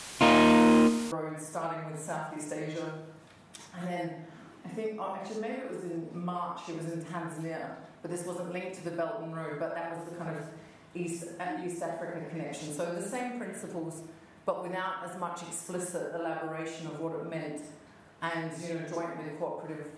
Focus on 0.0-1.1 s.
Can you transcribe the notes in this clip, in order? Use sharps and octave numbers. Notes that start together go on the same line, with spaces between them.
A#3 D#4 F4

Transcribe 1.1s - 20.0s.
road starting with Southeast Asia and then I think, oh, actually, maybe it was in March, it was in Tanzania, but this wasn't linked to the Belt and Road, but that was the kind of East, uh, East Africa connection. So the same principles, but without as much explicit elaboration of what it meant, and you know, jointly the cooperative